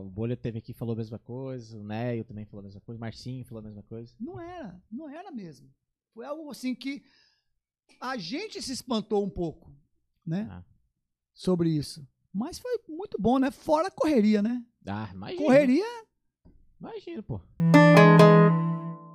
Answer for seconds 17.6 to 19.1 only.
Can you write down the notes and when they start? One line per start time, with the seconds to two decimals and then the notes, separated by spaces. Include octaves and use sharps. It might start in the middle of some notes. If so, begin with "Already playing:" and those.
Already playing: E3
17.74 D4
17.97 G#3
18.19 G#3